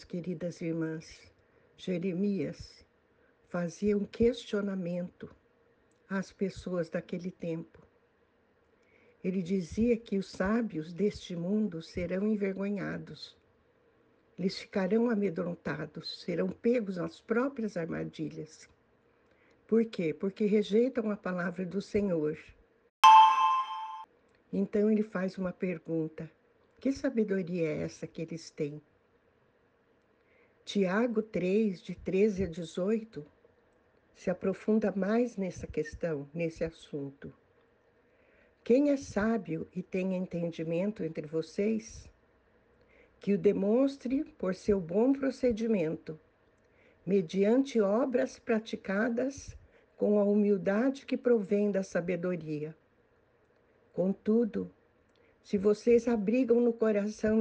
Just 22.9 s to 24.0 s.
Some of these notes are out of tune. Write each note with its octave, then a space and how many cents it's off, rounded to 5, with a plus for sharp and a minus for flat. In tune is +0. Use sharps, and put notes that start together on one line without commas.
A5 +0 C6 +0